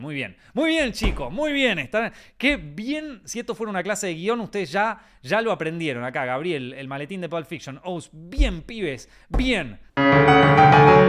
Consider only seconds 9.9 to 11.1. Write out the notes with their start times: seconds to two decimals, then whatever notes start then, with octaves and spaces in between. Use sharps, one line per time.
9.97 C#3
10.12 D2
10.28 C#3 F#5
10.43 D2
10.57 D2 G5
10.72 D2 G#5
10.87 F#3 G#5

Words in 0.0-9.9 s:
Muy bien. Muy bien, chicos, muy bien. Están, qué bien, si esto fuera una clase de guion, ustedes ya, ya lo aprendieron acá, Gabriel, el maletín de Pulp Fiction. Oh, bien, pibes, bien.